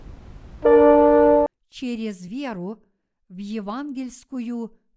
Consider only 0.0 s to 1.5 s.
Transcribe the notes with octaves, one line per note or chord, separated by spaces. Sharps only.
D4 A#4 D5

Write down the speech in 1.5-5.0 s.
через веру в евангельскую